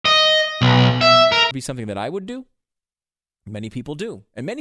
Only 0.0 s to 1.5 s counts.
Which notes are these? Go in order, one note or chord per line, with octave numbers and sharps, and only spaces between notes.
D#5
B1
E5
A#4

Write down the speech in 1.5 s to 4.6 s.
be something that I would do. Many people do. And many